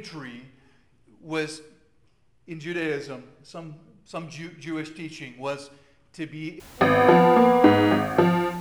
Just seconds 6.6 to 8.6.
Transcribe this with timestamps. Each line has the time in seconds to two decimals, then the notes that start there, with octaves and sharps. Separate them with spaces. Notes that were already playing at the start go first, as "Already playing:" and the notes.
6.80 G#1 B3
7.08 F3
7.36 A#3
7.64 G#2
7.91 G#1
8.18 F3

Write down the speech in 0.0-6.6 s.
tree was, in Judaism, some, some Jew, Jewish teaching, was to be